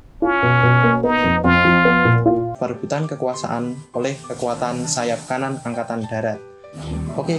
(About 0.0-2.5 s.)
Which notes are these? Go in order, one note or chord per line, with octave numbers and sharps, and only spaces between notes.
C#4 F4
B2
B2
A#3
B3 D#4
F2
F2 F4
F3
B3
A#2
F4